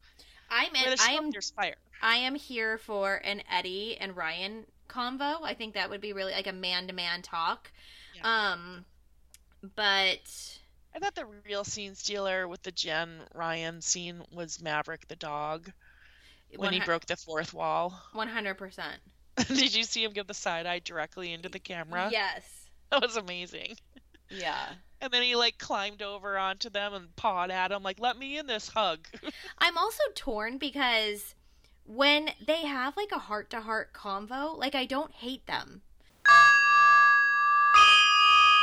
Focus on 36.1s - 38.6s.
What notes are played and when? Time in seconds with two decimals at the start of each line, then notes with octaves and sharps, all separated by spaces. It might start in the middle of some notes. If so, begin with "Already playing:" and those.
36.26 D6 G#6
37.74 D#6 D#7 G7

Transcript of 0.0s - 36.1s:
I'm in, I am there's fire. I am here for an Eddie and Ryan convo. I think that would be really like a man to man talk. Um, but I thought the real scene stealer with the Jen Ryan scene was Maverick the dog when he broke the fourth wall. one hundred percent. Did you see him give the side eye directly into the camera? Yes. That was amazing. Yeah. And then he like climbed over onto them and pawed at him like, "Let me in this hug." I'm also torn because when they have like a heart to heart convo, like I don't hate them.